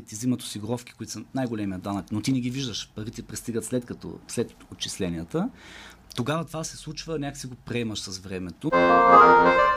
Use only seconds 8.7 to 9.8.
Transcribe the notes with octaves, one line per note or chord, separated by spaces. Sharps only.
F2 C5
A#3
F2
G#4
F2 A#4
F2
C5
D5